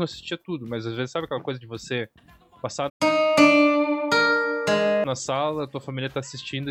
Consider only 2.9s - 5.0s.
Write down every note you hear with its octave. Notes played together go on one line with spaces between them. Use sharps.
D#4
D4
A#4
G#3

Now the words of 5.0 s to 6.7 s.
na sala, tua família tá assistindo